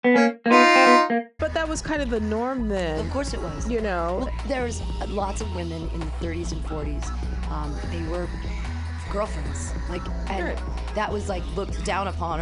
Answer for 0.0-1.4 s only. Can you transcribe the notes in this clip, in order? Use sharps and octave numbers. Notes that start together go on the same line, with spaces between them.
B3
A#3 C#4
A#3
B3 D#4 F4
C4
B3
A#3